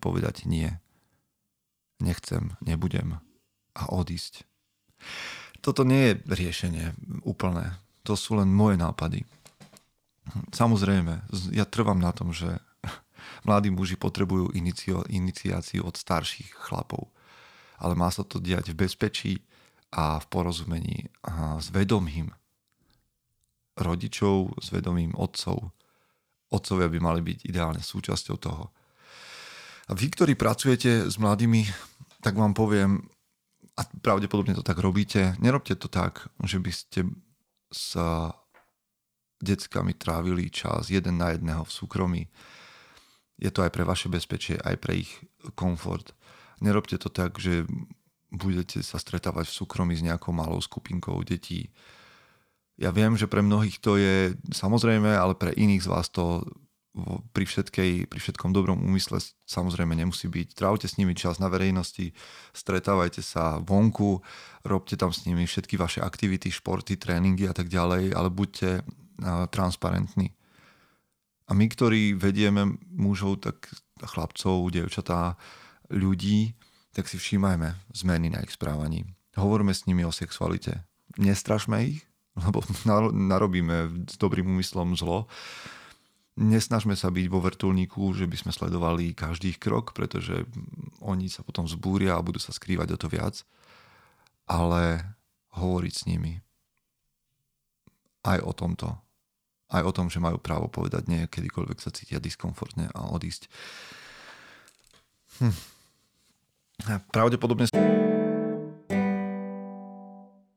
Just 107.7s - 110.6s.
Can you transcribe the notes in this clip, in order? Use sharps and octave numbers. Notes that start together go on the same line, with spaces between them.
D#3 G3 A3 B3
G3 B3